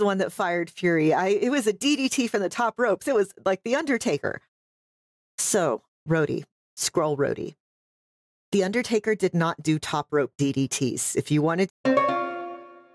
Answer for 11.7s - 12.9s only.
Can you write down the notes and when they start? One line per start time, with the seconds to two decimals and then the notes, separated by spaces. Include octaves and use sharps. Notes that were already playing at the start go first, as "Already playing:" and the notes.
11.85 C4
11.97 C#5
12.08 F4